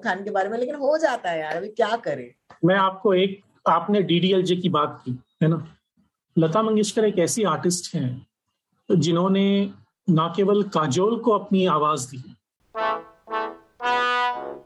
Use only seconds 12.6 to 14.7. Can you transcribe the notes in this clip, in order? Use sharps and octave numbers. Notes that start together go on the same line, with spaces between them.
E2 C#3 E3 A3
E2 E3 A3
C#2 B2 B3
C#2 B2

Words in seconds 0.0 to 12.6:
खान के बारे में, लेकिन हो जाता है यार, अभी क्या करें? मैं आपको एक, आपने डीडीएलजे की बात की, है ना? लता मंगेशकर एक ऐसी आर्टिस्ट हैं जिन्होंने ना केवल काजोल को अपनी आवाज़ दी,